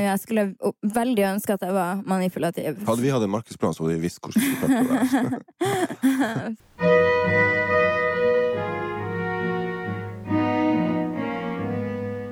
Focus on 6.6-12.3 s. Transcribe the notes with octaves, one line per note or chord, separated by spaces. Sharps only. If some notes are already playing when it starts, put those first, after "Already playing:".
F#2 F3 B4 D#5
G#2 D#3 F#3 B4 D#5
F#2 F3 B4 D#5
A#2 F#3 B4 D#5
G#2 D#3 F#3 F4 G#4
G#2 F3 F#4 A#4
A#2 F3
G#2 F#3
G#2 F#3 B3 D#4
A#2 F3
A#2 F3 A#3 C#4
G#2 D#3 F#3 G#3 B3
G#2